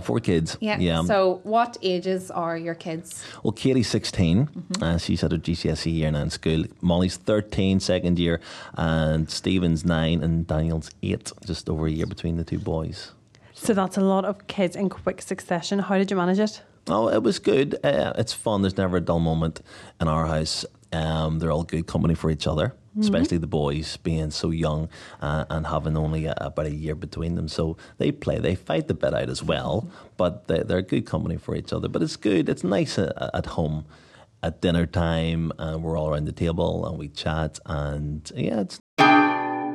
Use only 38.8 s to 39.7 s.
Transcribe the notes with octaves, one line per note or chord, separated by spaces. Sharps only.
B2 D4 G#4 G5